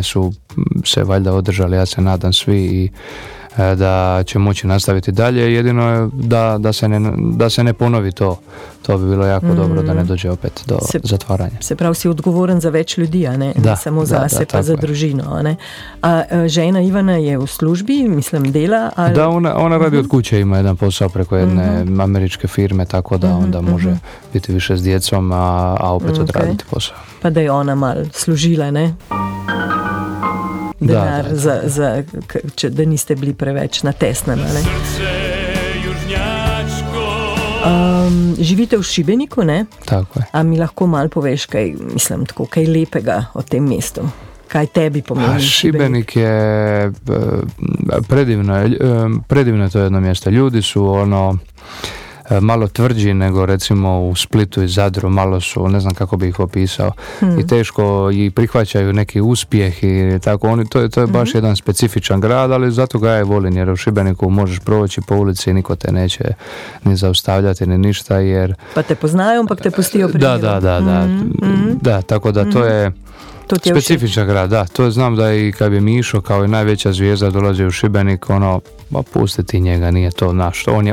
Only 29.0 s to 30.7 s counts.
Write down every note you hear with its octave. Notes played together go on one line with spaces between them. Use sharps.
G2 A#5 D6
F#3 A#3 G6
F#6
D#6 G6
G2 D6 F#6
F#3 A#3 C6 D#6